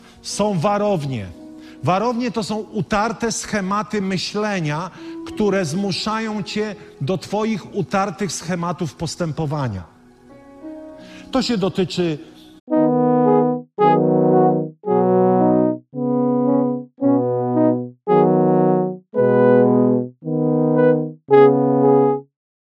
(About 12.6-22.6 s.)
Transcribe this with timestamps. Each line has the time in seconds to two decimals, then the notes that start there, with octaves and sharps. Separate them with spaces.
12.70 D#3 B3 D#4
13.25 G#4
13.78 D#3 F#3 B3 G#4
14.32 F#4
14.85 B2 F#3 B3 G#4
15.40 D#4
15.93 C#3 B3
16.46 C#4
17.00 B2 B3 C#4
17.53 D#4
18.08 D#3 F#3 B3 G#4
19.15 B2 G#3 B3 B4
20.22 D#3 B3
20.76 B4
21.30 C#3 B3 G#4
21.84 G#4